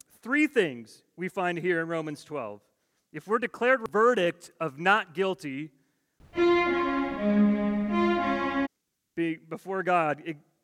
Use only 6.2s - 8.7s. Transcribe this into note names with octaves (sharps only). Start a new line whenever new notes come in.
F4
C#4
G#3
G#3
F4
C#4